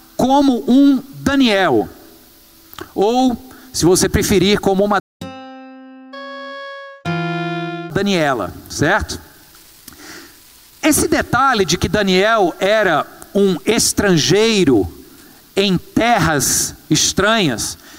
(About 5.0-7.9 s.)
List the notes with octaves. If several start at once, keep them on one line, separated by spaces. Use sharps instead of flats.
C4
C#5
E3 F4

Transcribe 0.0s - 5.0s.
como um Daniel, ou, se você preferir, como uma